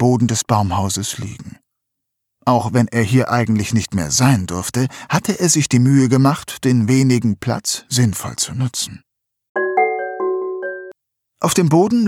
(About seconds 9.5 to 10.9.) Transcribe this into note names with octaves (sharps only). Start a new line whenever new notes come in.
F#4 D5
A4 F#5
C#5
F#4
F#4
C#5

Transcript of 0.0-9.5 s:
Boden des Baumhauses liegen. Auch wenn er hier eigentlich nicht mehr sein durfte, hatte er sich die Mühe gemacht, den wenigen Platz sinnvoll zu nutzen.